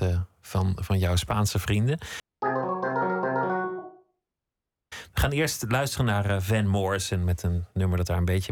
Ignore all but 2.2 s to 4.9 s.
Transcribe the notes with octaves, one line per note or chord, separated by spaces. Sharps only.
C3 G#4
C5
F#3
C#5
C3 C5
A#4
F#3
A#4
C3 C5
A#4
F#3
F#4